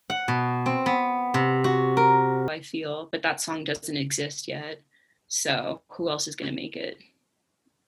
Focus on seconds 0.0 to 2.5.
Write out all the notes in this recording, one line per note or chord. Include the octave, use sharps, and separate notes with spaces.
F#5
B2
C4
B3
C3
F#4
A#4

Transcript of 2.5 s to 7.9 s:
I feel, but that song doesn't exist yet. So who else is going to make it?